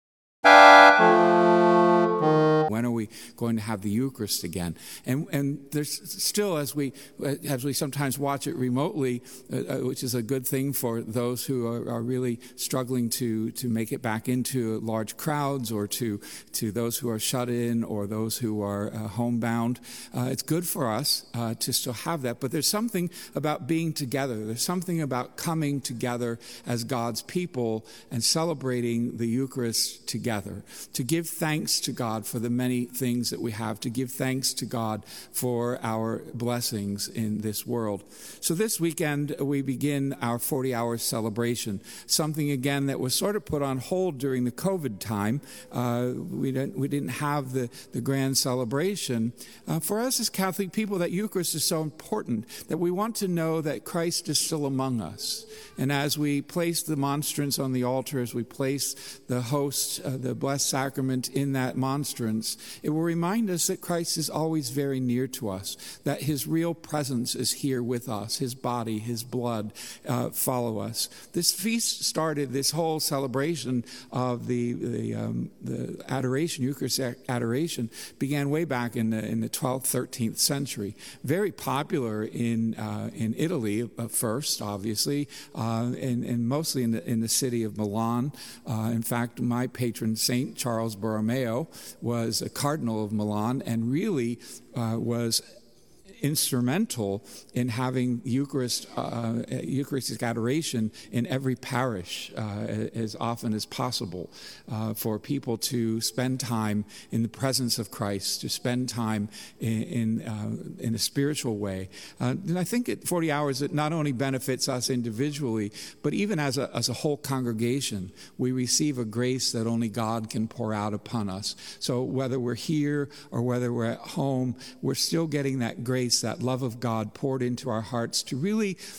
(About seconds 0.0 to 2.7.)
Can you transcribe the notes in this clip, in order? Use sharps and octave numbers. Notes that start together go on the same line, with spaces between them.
D4 B4 E5 F5 G5 G#5
F3 A3
D#3